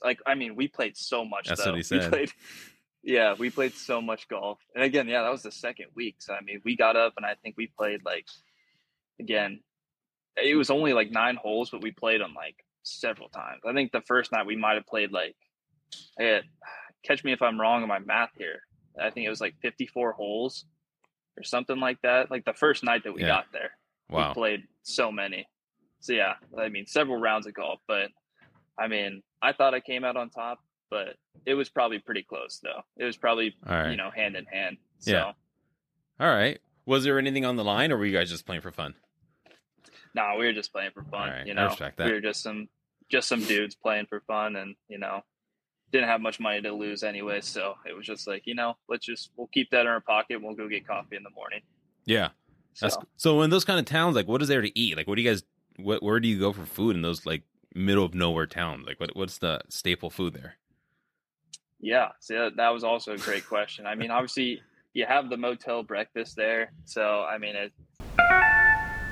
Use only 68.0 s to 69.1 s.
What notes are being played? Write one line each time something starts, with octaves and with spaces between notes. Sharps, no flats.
F5
F#4
A5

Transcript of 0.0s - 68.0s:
Like I mean, we played so much That's though. what he We said. played Yeah, we played so much golf. And again, yeah, that was the second week. So I mean, we got up and I think we played like again, it was only like 9 holes, but we played them like several times. I think the first night we might have played like had, catch me if I'm wrong on my math here. I think it was like 54 holes or something like that. Like the first night that we Yeah. got there Wow. we played so many. So yeah, I mean several rounds of golf, but I mean I thought I came out on top, but it was probably pretty close though. It was probably right. you know hand in hand. So Yeah. All right. Was there anything on the line, or were you guys just playing for fun? no, we were just playing for fun. Right, You know, we were just some just some dudes playing for fun, and you know didn't have much money to lose anyway. So it was just like you know let's just we'll keep that in our pocket. and We'll go get coffee in the morning. Yeah. So so in those kind of towns, like what is there to eat? Like what do you guys what where do you go for food in those like middle of nowhere towns? Like what what's the staple food there? Yeah, so that, was also a great question. I mean, obviously, you have the motel breakfast there, so I mean, it,